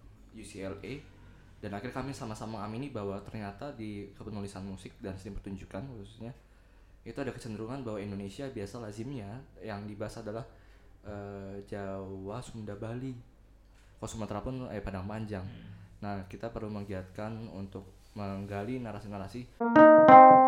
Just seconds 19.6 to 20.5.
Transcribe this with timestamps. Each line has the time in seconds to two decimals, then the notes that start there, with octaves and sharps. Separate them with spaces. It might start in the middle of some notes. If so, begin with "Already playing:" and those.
Already playing: A#3
19.76 D#4
20.08 C4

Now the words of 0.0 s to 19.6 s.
UCLA dan akhirnya kami sama-sama amini bahwa ternyata di kepenulisan musik dan seni pertunjukan khususnya itu ada kecenderungan bahwa Indonesia biasa lazimnya yang dibahas adalah eh, Jawa, Sunda, Bali. Kalau Sumatera pun eh Padang Panjang. Nah, kita perlu menggiatkan untuk menggali narasi-narasi